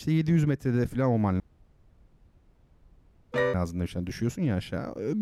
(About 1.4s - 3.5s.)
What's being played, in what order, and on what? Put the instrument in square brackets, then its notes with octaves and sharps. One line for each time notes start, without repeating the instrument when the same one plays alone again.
[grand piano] C3 D5 A#6 [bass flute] B4